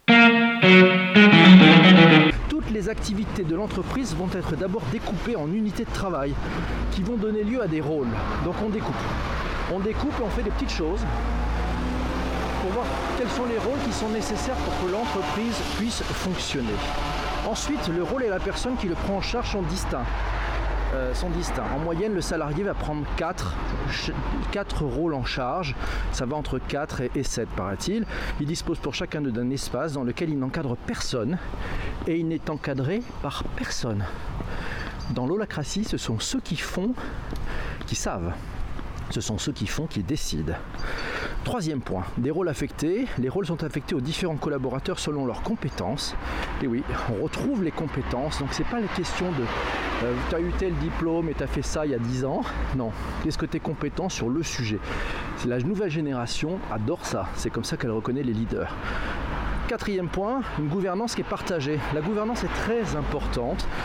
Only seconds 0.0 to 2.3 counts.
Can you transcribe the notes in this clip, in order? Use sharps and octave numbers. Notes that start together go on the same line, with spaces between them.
A#3
F#3
G#3
E3
F#3
D#3
E3
F#3
E3
D#3